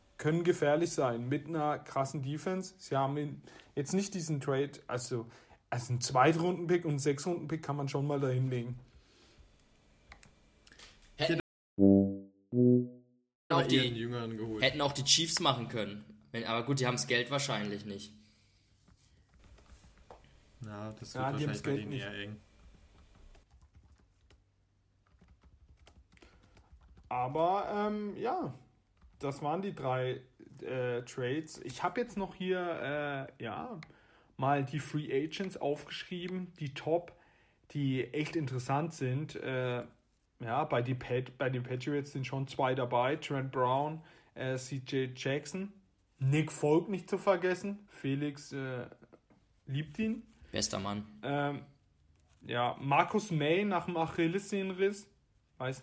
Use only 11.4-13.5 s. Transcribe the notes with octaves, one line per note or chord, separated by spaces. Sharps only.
G2
B2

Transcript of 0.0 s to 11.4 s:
können gefährlich sein mit einer krassen Defense. Sie haben jetzt nicht diesen Trade, also, also einen Zweitrunden-Pick und einen Sechs-Runden-Pick kann man schon mal dahin legen. Hätten